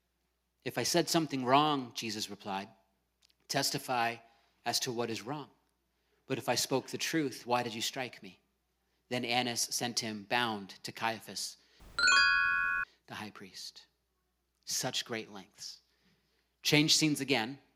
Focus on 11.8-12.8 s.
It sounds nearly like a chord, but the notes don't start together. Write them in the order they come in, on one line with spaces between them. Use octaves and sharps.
F6 F#6 D#7 C#6 G#6